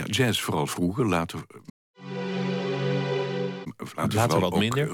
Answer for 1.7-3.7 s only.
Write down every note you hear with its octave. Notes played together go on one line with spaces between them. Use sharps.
C#3 F#3 G4 B4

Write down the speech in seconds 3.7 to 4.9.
later, Later wat minder.